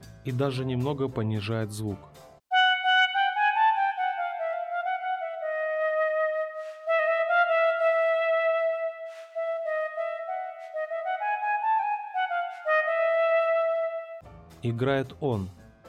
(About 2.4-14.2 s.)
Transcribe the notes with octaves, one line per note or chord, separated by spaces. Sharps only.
F#5
F#5
G5
G#5
A5
G5
F#5
F5
E5
F5
F5
F#5
F#5
E5
D#5
E5
D#5
E5
F5
E5
E5
E5
D#5
E5
F#5
D#5
E5
F#5
G#5
G#5
A5
G5
G#5
F#5
F5
D#5
E5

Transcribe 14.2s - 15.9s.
Играет он.